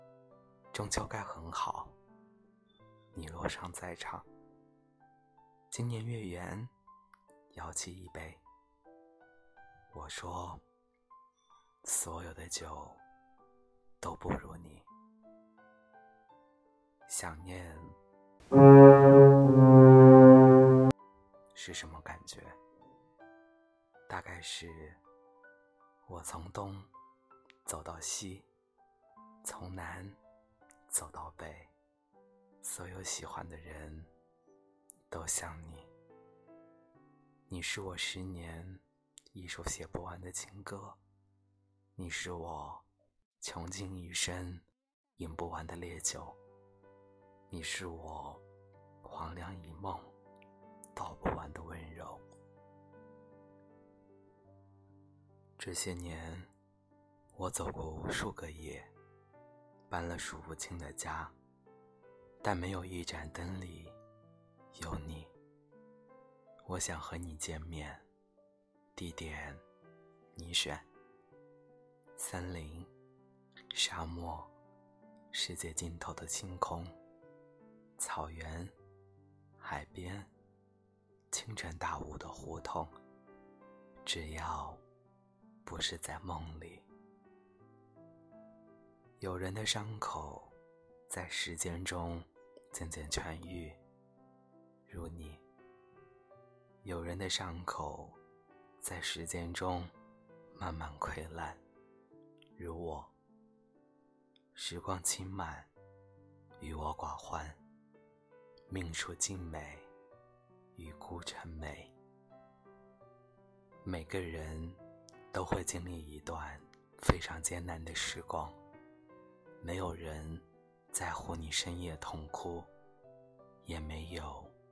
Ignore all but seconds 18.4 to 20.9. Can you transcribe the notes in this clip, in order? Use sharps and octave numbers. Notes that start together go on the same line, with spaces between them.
C#3
C3